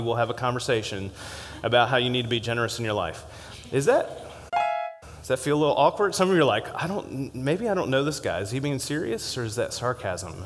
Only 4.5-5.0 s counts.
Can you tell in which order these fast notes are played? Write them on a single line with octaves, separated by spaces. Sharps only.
F5 G#5 E5